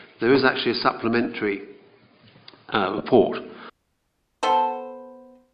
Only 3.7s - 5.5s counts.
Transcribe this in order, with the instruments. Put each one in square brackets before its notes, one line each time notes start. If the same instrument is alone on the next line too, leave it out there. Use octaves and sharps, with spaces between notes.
[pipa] B3 A4 C5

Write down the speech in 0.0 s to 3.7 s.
There is actually a supplementary uh, report